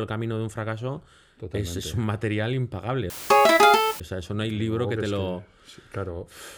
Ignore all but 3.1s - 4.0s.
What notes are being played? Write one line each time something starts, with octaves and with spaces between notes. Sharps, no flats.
G#4 C#5
E4 E5
G#4 F5
A4